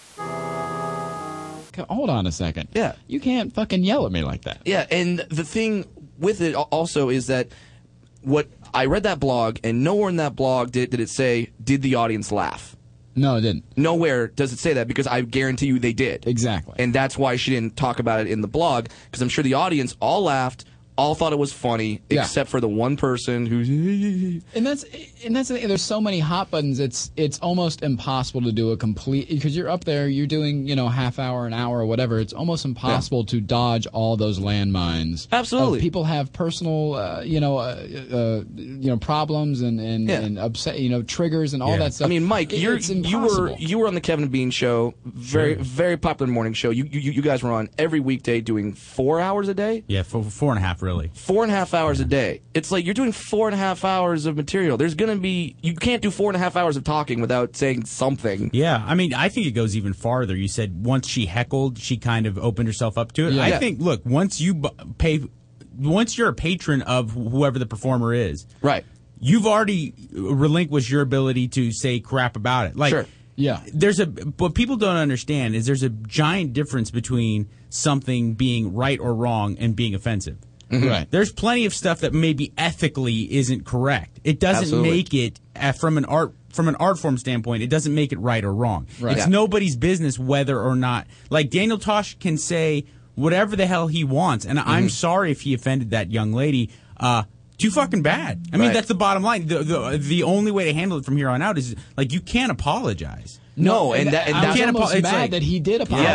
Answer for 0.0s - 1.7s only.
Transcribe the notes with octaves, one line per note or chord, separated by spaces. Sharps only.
E2 C3 E3 G#4
E2 C3 E3
F#2 D#3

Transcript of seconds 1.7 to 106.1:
"Hold on a second. Yeah. You can't fucking yell at me like that. Yeah, and the thing with it also is that what I read that blog, and nowhere in that blog did, did it say, did the audience laugh? No, it didn't. Nowhere does it say that because I guarantee you they did. Exactly. And that's why she didn't talk about it in the blog because I'm sure the audience all laughed, all thought it was funny, Yeah. except for the one person who. And that's and that's the thing. There's so many hot buttons. It's it's almost impossible to do a complete because you're up there. You're doing you know half hour, an hour, or whatever. It's almost impossible to dodge all those landmines. Absolutely. People have personal uh, you know uh, uh, you know problems and and, Yeah. and upset you know triggers and all Yeah. that stuff. I mean, Mike, It- you're, you were you were on the Kevin and Bean show, very very popular morning show. You, you you guys were on every weekday doing four hours a day. yeah, four, four and a half, really. four and a half hours a day. It's like you're doing four and a half hours of material. There's gonna be you can't do four and a half hours of talking without saying something. Yeah, I mean, I think it goes even farther. You said once she heckled, she kind of opened herself up to it. Yeah. I think, look, once you bu- pay, once you're a patron of whoever the performer is, Right. you've already relinquished your ability to say crap about it. Like, Sure. Yeah. there's a what people don't understand is there's a giant difference between something being right or wrong and being offensive. Right. There's plenty of stuff that maybe ethically isn't correct. It doesn't Absolutely. make it uh, from an art from an art form standpoint, it doesn't make it right or wrong. Right. It's Yeah. nobody's business whether or not, like Daniel Tosh can say whatever the hell he wants, and Mm-hmm. I'm sorry if he offended that young lady. Uh, too fucking bad. I mean, Right. that's the bottom line. The, the the only way to handle it from here on out is like you can't apologize. No, and that and I was can't almost apo- mad like- that he did apologize.